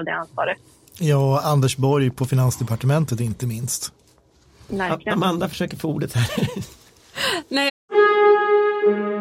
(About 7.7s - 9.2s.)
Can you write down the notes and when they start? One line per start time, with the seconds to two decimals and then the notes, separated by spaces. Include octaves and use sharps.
7.92 G#4
8.25 G#4
8.86 G#3